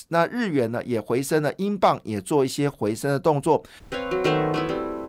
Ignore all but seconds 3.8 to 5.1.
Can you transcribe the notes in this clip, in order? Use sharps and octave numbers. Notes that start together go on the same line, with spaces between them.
C4 B4 C#5 F5
F#3
D#3 A3 B3 C5
A3 B3 E4
G3 C4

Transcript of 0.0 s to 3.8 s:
那日元呢也回升了，英镑也做一些回升的动作。